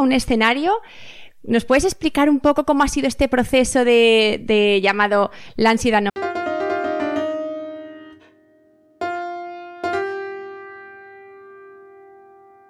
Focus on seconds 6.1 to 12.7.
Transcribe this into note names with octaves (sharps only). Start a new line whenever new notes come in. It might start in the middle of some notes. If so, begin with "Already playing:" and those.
G4
F4
F4
D#4
G4
F4
D#4
D4
D#4
F4
F4
G4